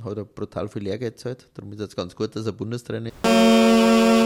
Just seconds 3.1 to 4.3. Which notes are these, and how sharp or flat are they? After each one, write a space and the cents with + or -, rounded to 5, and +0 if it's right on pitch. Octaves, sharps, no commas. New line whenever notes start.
F#3 +0 A#3 -45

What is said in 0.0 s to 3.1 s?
hat er brutal viel Lehrgeld gezahlt. Darum ist es ganz gut, dass er Bundestrainer